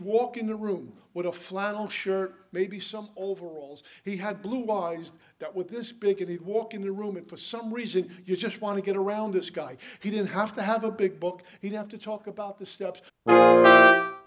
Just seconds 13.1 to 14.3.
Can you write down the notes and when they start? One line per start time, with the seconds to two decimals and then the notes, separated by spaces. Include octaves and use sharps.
13.27 A#2 F3 F4 G#4
13.65 E4 G4